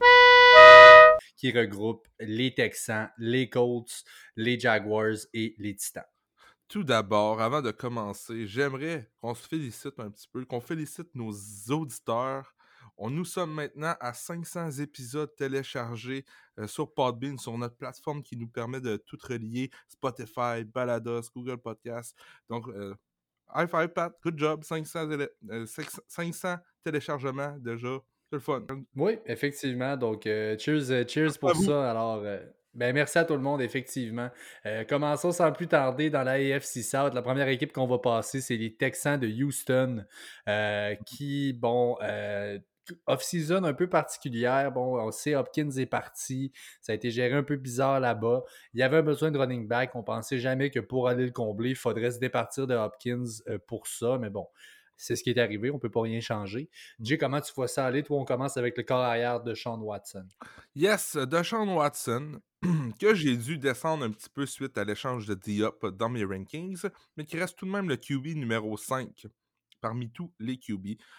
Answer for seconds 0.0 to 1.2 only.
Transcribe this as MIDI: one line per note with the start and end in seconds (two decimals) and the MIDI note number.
0.02 1.12 71
0.55 1.15 75